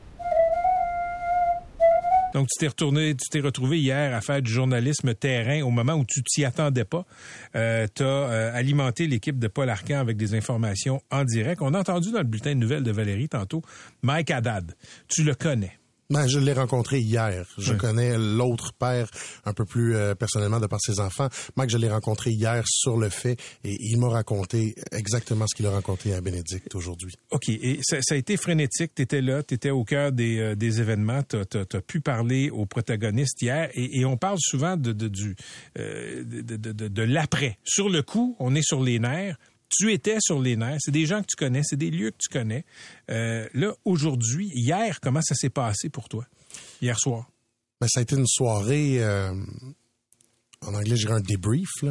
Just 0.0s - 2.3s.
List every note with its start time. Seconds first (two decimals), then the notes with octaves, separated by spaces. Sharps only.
0.20 F5
0.32 D#5
0.36 E5
0.52 F5
0.64 F#5
0.76 F5
1.80 E5
1.91 F5
2.01 F5
2.10 F#5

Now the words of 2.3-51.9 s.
Donc tu t'es retourné, tu t'es retrouvé hier à faire du journalisme terrain au moment où tu t'y attendais pas. Euh, tu as euh, alimenté l'équipe de Paul Arcan avec des informations en direct. On a entendu dans le bulletin de nouvelles de Valérie tantôt Mike Haddad. Tu le connais. Ben, je l'ai rencontré hier. Je Oui. connais l'autre père un peu plus euh, personnellement de par ses enfants. Mike, je l'ai rencontré hier sur le fait et il m'a raconté exactement ce qu'il a raconté à Bénédicte aujourd'hui. OK. Et ça, ça a été frénétique. Tu étais là, tu étais au cœur des, euh, des événements. Tu as, pu parler aux protagonistes hier. Et, et on parle souvent de, de, du, euh, de, de, de, de l'après. Sur le coup, on est sur les nerfs. Tu étais sur les nerfs. C'est des gens que tu connais, c'est des lieux que tu connais. Euh, là, aujourd'hui, hier, comment ça s'est passé pour toi? Hier soir? Ben, ça a été une soirée, euh, en anglais, je dirais un débrief. Là.